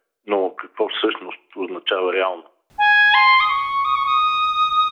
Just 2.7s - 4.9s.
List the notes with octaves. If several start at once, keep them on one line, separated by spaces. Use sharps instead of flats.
G#5
C6
D#6
C#6
D#6
C#6
D#6